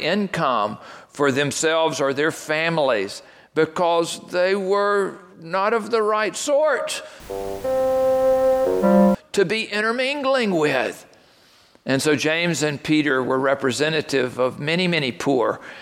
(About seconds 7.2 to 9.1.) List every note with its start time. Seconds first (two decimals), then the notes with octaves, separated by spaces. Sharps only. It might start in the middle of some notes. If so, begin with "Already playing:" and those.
7.29 G2
7.65 C4
8.66 F#2
8.83 F3 G3